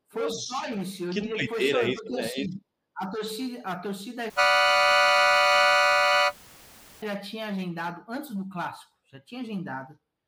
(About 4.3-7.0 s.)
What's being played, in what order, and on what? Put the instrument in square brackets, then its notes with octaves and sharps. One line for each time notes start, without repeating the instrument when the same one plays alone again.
[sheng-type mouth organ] D5 F#5 B5 D#6 F6 F#6